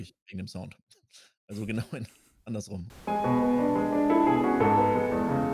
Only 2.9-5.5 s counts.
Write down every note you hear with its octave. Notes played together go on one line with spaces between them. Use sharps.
G#3 G#5
B2
B3
D4
G#3
D4
E4 A4
B2 G#4
C#4 F#4
G#2 A4
B3
G#3
E2
C#3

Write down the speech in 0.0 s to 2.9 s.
ich wegen dem Sound. Also genau in, andersrum.